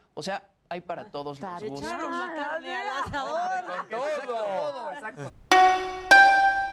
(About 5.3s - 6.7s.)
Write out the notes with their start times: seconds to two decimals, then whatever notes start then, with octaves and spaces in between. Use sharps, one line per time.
5.51 F#4
6.11 G5